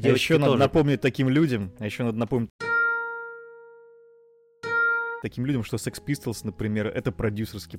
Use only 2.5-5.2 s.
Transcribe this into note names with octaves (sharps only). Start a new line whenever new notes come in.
A#4
A#4